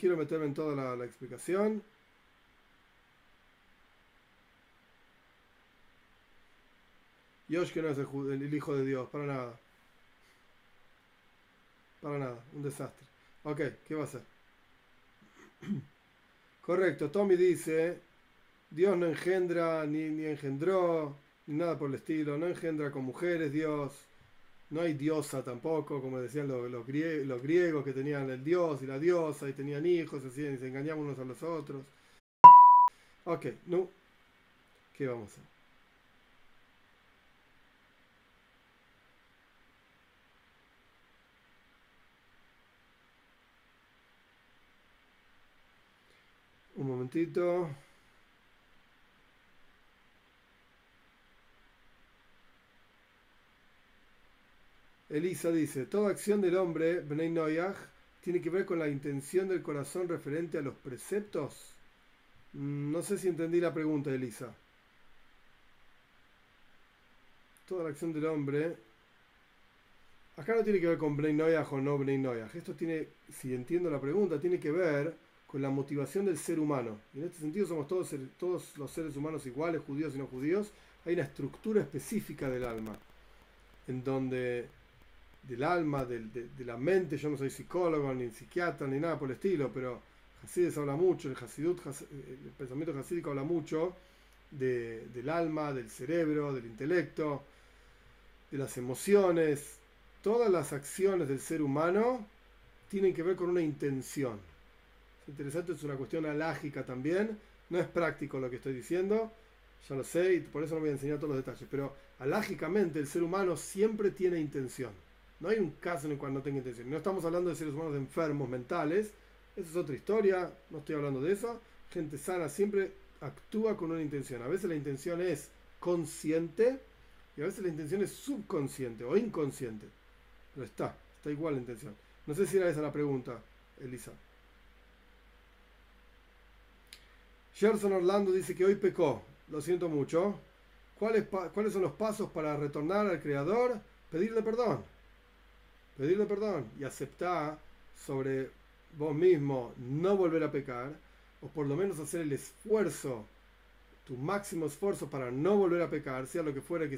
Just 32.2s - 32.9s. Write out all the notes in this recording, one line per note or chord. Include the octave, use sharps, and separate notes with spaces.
B5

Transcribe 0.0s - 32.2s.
quiero meterme en toda la, explicación. Dios que no es el hijo de Dios, para nada. para nada, un desastre. Ok, ¿qué va a hacer? Correcto, Tommy dice, Dios no engendra, ni, ni engendró, ni nada por el estilo, no engendra con mujeres Dios, no hay diosa tampoco, como decían los, los, griegos, que tenían el dios y la diosa y tenían hijos, y se engañaban unos a los otros.